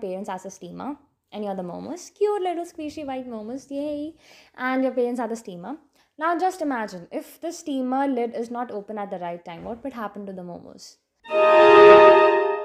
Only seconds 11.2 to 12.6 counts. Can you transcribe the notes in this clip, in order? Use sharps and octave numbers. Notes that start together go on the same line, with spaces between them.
F4 G4 G#4 D#5 A5 A#5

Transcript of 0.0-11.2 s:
parents as a steamer and you're the momos. Cute little squishy white momos, yay! And your parents are the steamer. Now just imagine if the steamer lid is not open at the right time, what would happen to the momos?